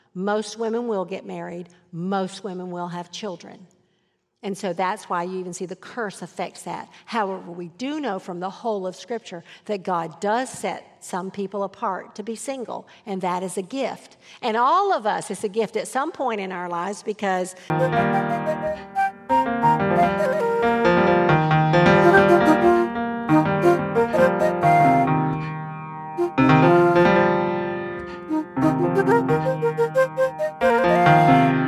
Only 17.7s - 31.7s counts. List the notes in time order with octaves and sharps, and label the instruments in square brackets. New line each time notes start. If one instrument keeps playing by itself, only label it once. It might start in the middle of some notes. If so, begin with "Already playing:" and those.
Already playing: [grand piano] D#3 F3
[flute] C5
[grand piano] A#3
[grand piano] G3 [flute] F5
[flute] G5
F5
D#5
D#5
G5
[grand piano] C4 [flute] A#5
[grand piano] A#3
[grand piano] D#3 [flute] A#5
[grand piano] G3
F3
[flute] F5
[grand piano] G3
[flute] D#5
C5
D#5
A#4
[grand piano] A#3
F3
G3
F3
D#3
D#3
F3
G3
F3
[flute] F4
G4
[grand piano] G3
[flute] F4
[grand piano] A#3
[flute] D#4
[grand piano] A#3 [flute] F4
[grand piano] A#3
[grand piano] D#3 [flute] D#4
[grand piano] G3
[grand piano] C4 [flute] F4
[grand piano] G3
[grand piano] A#3 [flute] A#4
[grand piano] F3 [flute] D#5
[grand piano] G3 [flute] C5
[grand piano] F3 [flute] D#5
[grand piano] D#3 [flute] F5
[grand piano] D#3
C3
D#3
[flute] F4
[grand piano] C3 [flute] D#4
[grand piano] D#3
[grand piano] F3 [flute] F4
[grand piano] F3
G3
F3
[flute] D#4
[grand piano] C3
[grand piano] D#3 [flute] D#4
[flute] F4
[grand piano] F3
[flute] G4
[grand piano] C3 [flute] G4
[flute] A#4
[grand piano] D#3 [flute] A#4
[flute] C5
A#4
A#4
C5
C5
D#5
[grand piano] A#3 [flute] C5
[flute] A#4
C5
[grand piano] F3
[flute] D#5
F5
[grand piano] D#3
C3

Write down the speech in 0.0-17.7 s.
Most women will get married. Most women will have children. And so that's why you even see the curse affects that. However, we do know from the whole of Scripture that God does set some people apart to be single, and that is a gift. And all of us, it's a gift at some point in our lives because,